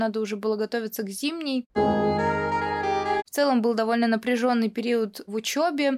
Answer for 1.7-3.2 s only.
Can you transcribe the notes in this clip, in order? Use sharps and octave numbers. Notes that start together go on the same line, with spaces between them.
F2 D#3 G#3 G#4
A#4
A#4
G#4
G4
G#4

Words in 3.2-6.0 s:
В целом был довольно напряженный период в учебе.